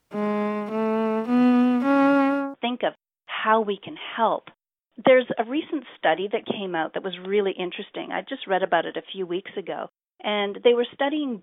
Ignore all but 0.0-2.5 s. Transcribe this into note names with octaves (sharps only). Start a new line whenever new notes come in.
G#3
A3
B3
C#4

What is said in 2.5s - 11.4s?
think of how we can help. There's a recent study that came out that was really interesting. I just read about it a few weeks ago. And they were studying